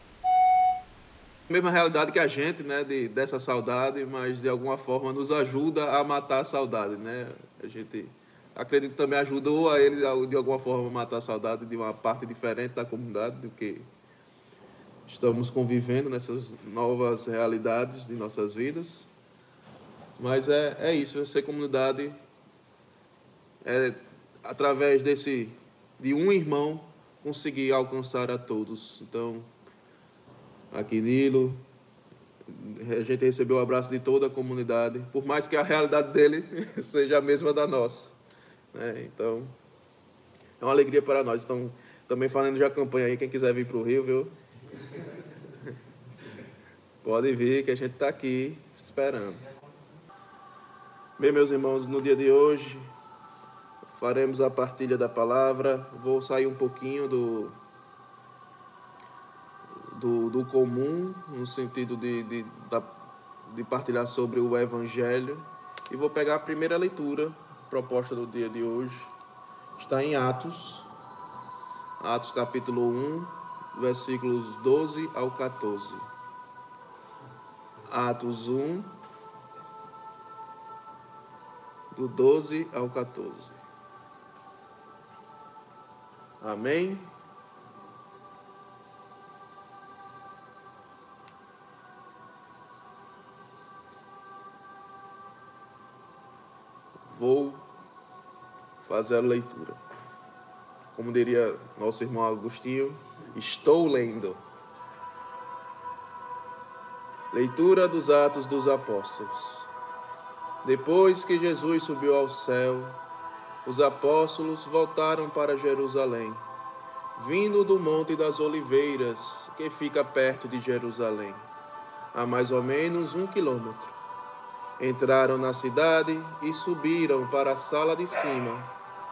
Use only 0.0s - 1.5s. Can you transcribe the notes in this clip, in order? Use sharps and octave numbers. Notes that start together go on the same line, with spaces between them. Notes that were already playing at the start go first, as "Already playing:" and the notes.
F#5